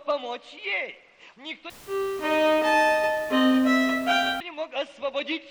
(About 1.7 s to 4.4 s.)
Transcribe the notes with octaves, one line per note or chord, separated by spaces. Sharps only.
G4
D#4 D#5
D#5 A5
C4 D#5
E5
F5 G5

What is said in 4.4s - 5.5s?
не мог освободить